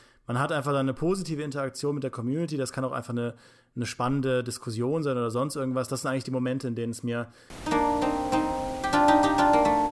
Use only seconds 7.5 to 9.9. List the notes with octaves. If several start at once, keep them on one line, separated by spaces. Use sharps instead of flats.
D#4
A#3 D4
C4 D#4
C4 D#4
G4
D4 F4
D#4 G4
D#4 G4
D4 F4
A#3
A3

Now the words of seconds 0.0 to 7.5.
man hat einfach dann eine positive Interaktion mit der Community, das kann auch einfach eine, eine spannende Diskussion sein oder sonst irgendwas. Das sind eigentlich die Momente, in denen es mir